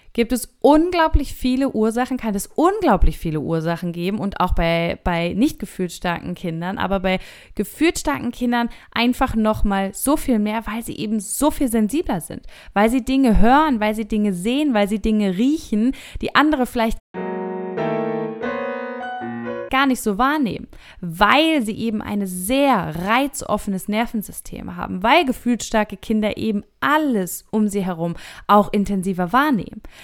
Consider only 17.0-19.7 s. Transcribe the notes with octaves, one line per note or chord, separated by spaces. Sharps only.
F#3 G#3 A#3
D#3 A3 A#3 E4 A4 G5
A#3 B3 C5 C#5
F#5 F#6
A#2
F4 B4 C#5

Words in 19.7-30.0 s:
gar nicht so wahrnehmen, weil sie eben ein sehr reizoffenes Nervensystem haben, weil gefühlsstarke Kinder eben alles um sie herum auch intensiver wahrnehmen.